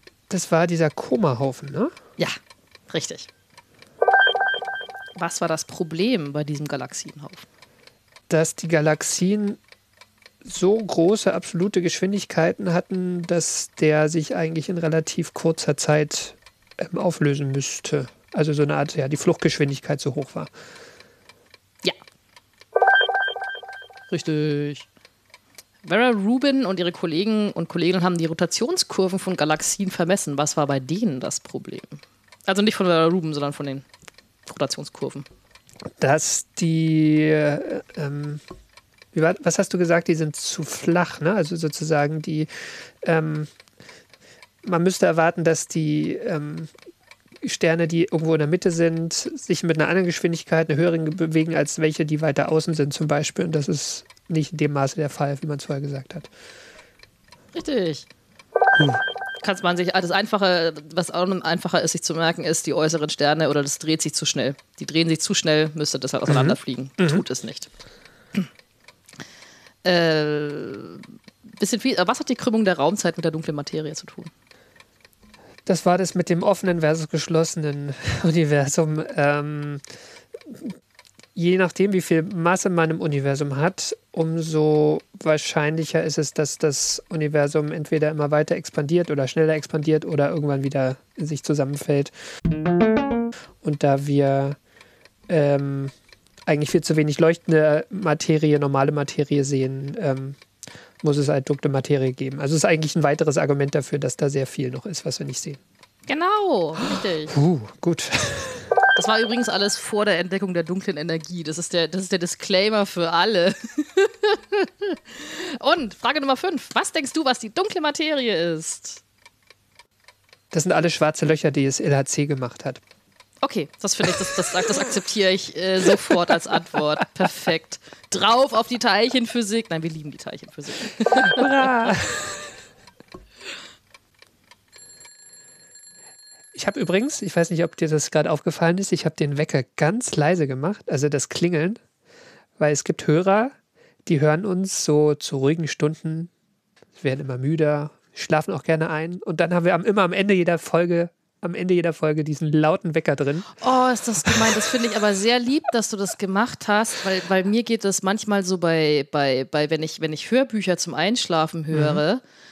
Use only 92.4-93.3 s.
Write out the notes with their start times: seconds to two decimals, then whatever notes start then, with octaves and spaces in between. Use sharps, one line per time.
92.45 E3
92.51 D#3
92.65 F3
92.80 A3
92.97 C#4
93.11 A#3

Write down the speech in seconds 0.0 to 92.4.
das war dieser Koma-Haufen, ne? Ja, richtig. Was war das Problem bei diesem Galaxienhaufen? Dass die Galaxien so große absolute Geschwindigkeiten hatten, dass der sich eigentlich in relativ kurzer Zeit ähm, auflösen müsste. Also so eine Art, ja, die Fluchtgeschwindigkeit so hoch war. Richtig. Vera Rubin und ihre Kollegen und Kolleginnen haben die Rotationskurven von Galaxien vermessen. Was war bei denen das Problem? Also nicht von Vera Rubin, sondern von den Rotationskurven. Dass die, äh, ähm, war, was hast du gesagt, die sind zu flach, ne? Also sozusagen die, ähm, man müsste erwarten, dass die ähm, Sterne, die irgendwo in der Mitte sind, sich mit einer anderen Geschwindigkeit, einer höheren bewegen, als welche, die weiter außen sind zum Beispiel. Und das ist nicht in dem Maße der Fall, wie man es vorher gesagt hat. Richtig. Kannst man sich, das Einfache, was auch noch einfacher ist, sich zu merken, ist, die äußeren Sterne oder das dreht sich zu schnell. Die drehen sich zu schnell, müsste das halt auseinanderfliegen. Tut es nicht. Äh, bisschen viel, was hat die Krümmung der Raumzeit mit der dunklen Materie zu tun? Das war das mit dem offenen versus geschlossenen Universum. Ähm, je nachdem, wie viel Masse man im Universum hat, umso wahrscheinlicher ist es, dass das Universum entweder immer weiter expandiert oder schneller expandiert oder irgendwann wieder in sich zusammenfällt.